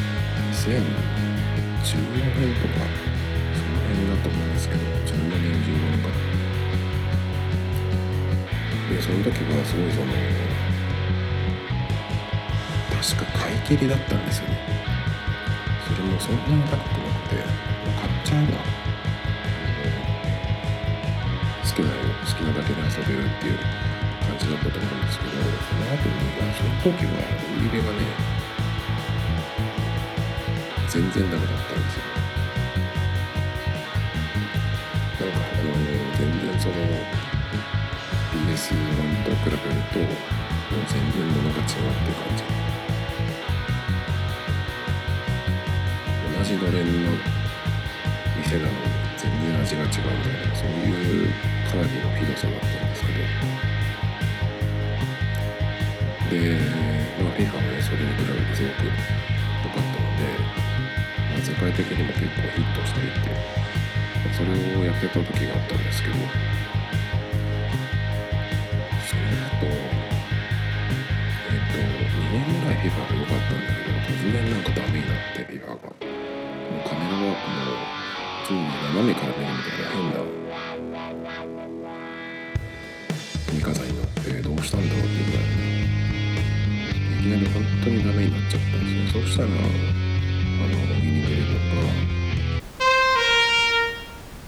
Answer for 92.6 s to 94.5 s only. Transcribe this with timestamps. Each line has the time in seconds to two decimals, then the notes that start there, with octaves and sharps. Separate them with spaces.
92.81 C5
93.16 A#4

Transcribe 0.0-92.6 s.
2014年とか その辺だと思うんですけど14年15年か でその時はすごいその確か買い切りだったんですよね。それもそんなに高くなくて買っちゃえば好きな好きなだけで遊べるっていう感じだったと思うんですけどその後にその時は売り入れがね全然ダメだったんですよ。なんかあの全然その PS1 と比べるともう全然物が違うって感じ。同じのれんの店なのに全然味が違うみたいなそういうかなりのひどさだったんですけど。で、まあ、FIFA もねそれに比べてすごく良かったので、まあ、世界的にも結構ヒットしていて、それをやってた時があったんですけど。その後えっ、と2年ぐらい FIFA が良かったんだけど突然なんかダメになって FIFA がもう カメラワークも普通に斜めから見るみたいな変な見方になってどうしたんだろうっていうぐらいいきなり本当にダメになっちゃったんですねそしたらあのウィニングイレブンが